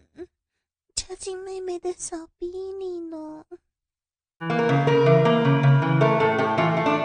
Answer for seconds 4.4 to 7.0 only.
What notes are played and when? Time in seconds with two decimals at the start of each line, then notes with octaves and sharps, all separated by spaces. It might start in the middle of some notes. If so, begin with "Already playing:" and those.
Already playing: E3
4.50 A#3
4.59 A#4
4.69 C#3
4.87 C#3 A#4
5.06 E3
5.25 A#3
5.45 C#3
5.63 C#3
5.82 E3
6.01 A3 A#4
6.20 A2 A4
6.38 A2 G4
6.58 E3 F4
6.77 A3
6.86 D4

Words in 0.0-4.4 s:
插进妹妹的小逼里呢。”